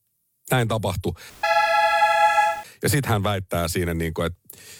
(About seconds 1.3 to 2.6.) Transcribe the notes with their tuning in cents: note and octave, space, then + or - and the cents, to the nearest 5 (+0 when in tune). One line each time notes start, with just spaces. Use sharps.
E5 +25 G#5 +20